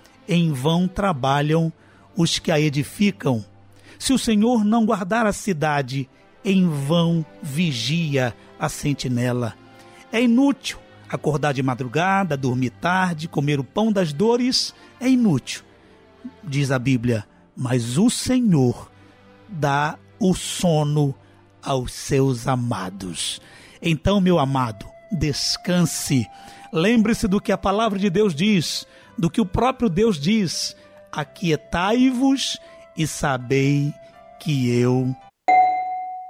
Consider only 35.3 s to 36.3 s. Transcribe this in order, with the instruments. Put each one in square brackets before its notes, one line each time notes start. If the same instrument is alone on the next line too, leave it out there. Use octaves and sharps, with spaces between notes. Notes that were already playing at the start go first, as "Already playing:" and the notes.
[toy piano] F#5